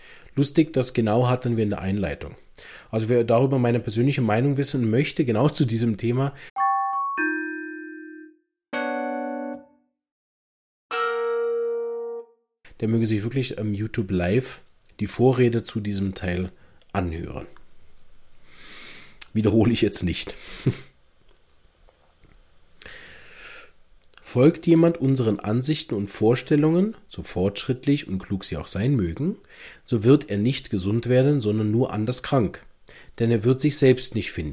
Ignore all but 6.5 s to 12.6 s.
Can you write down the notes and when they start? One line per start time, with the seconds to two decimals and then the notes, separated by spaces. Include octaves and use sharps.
6.56 G5 C#6 A6
6.93 C#6
7.18 D#4 F4 G6 A6 D#7
8.73 B3 D4 C#5 F#5
10.91 A#3 A#4 F#5 E6